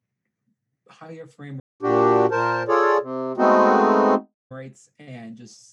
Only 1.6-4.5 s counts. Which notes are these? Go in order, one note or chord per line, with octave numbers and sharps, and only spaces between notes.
A#2 D4 F#4 G4
A#2 A#4 C5 A5
F4 G#4 A4 C#5 D5
C3
G#3 A3 B3 C4 D#4 F#4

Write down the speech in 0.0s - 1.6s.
higher frame